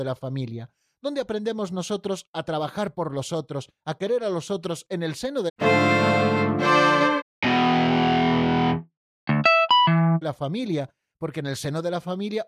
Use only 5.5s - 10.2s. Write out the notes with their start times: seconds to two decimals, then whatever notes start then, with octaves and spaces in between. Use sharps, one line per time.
5.61 G#2 D3 F3 A3 C5 F5
6.60 D4 A4 C5 D5
7.44 E2 B2
9.29 D2
9.45 E5
9.71 B5
9.87 E3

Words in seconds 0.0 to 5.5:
de la familia. ¿Dónde aprendemos nosotros a trabajar por los otros, a querer a los otros en el seno de